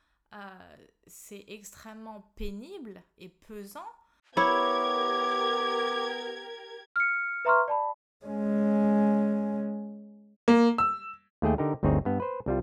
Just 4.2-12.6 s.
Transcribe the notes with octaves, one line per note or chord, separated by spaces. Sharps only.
B3 E4 G4 A#4 C#5 D6 G#6
F6 C#7
B4 E5 A#5 C6 C#6 F6
D5 A5 B5
G#3 C#4
A#3
E6
D#2 A3 G#4 G5
D3 D#4 G4 A#4
G1 D2 C4 D#4 G#4 C#5
G2 B3
B4 C5
C2 G3 F4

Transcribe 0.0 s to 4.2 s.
euh, c'est extrêmement pénible et pesant